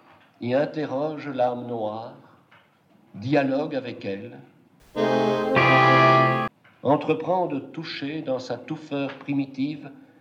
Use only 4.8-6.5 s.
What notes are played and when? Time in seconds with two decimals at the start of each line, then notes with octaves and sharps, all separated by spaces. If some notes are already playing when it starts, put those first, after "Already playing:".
4.97 C3 A3 C4 D#4 G#4 C5
5.56 C3 E3 G3 A3 F4 G4 G#4